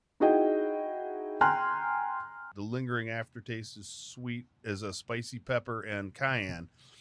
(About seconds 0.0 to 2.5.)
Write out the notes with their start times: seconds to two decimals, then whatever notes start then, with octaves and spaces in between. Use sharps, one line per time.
0.20 D#4 E4 F#4 G#4 D#5 G5
1.41 G5 G#5 A#5 C6 F6 F#6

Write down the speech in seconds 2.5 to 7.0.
The lingering aftertaste is sweet as a spicy pepper and cayenne.